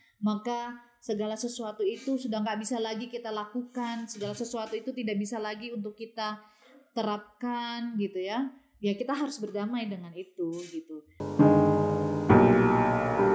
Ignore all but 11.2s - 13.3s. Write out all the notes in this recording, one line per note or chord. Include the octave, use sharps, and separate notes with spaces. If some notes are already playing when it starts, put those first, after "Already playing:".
Already playing: G1 G#3
G1 G2 D#3 G#3
B1 A#2 G3
G3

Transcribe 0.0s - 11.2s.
maka segala sesuatu itu sudah nggak bisa lagi kita lakukan, segala sesuatu itu tidak bisa lagi untuk kita terapkan gitu ya. Ya kita harus berdamai dengan itu gitu,